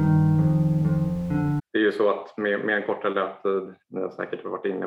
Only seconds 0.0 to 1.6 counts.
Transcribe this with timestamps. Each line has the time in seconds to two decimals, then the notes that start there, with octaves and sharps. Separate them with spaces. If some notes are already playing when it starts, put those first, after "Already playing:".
Already playing: G2 D#3
0.39 F2
0.85 F2
1.30 D3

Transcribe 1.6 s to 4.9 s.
Det är ju så att med, med en kortare löptid, ni har säkert varit inne